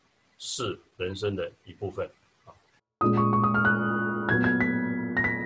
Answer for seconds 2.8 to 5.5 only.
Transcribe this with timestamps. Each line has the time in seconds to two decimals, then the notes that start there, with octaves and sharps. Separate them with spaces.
3.01 A#2 G#3 C#4 D#6
3.17 C#6
3.33 C#6
3.44 D#6
3.54 F6
3.65 F#6
4.29 A#2 F#3 B3 G#6
4.44 G#6
4.60 B6
5.17 A#6
5.24 B6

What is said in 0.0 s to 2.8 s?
是人生的一部分啊。